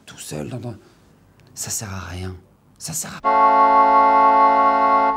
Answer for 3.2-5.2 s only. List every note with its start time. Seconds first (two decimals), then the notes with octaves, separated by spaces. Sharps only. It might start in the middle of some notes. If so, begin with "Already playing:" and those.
3.24 A3 C#4 F#4 F5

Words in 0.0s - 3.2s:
tout seul dans... Ça sert à rien. Ça sert à